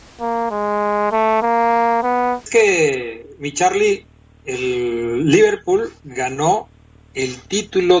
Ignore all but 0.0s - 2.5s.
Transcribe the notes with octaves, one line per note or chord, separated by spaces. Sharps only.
A#3
G#3
A3
A#3
B3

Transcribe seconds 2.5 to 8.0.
que, mi Charlie, el Liverpool ganó el título